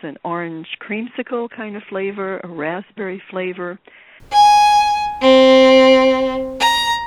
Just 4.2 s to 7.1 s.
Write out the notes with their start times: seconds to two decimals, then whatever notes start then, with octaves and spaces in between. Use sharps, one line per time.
4.33 G#5
5.22 C4
6.60 A#5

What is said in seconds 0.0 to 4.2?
an orange creamsicle kind of flavor, a raspberry flavor,